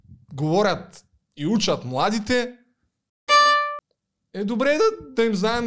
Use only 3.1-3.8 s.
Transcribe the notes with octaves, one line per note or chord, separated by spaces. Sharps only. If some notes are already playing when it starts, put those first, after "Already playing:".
D5